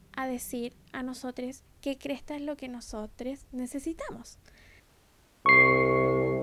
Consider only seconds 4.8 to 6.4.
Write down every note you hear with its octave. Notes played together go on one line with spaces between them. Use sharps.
C2 C#6 C7